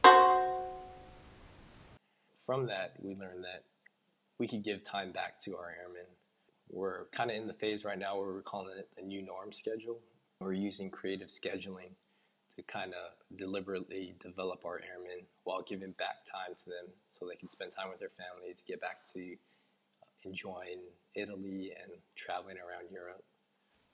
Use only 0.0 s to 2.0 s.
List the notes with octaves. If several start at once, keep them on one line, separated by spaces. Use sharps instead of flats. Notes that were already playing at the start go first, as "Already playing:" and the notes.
F#4 C5